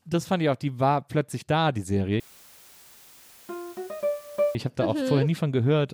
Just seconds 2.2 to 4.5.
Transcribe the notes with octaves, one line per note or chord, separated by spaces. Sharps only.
F4
F#4
D#5
D5
D5